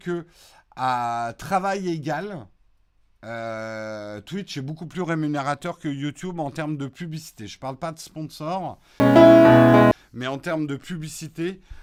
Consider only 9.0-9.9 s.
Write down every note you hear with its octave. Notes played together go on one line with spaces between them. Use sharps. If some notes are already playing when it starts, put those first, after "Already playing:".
Already playing: B2 G#3 C#4
E4
B2
G#3